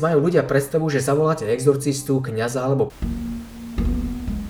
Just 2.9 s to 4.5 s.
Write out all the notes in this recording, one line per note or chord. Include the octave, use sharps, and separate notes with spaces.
A#3
A#3
B3
G#3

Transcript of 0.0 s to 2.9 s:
majú ľudia predstavu, že zavoláte exorcistu, kňaza alebo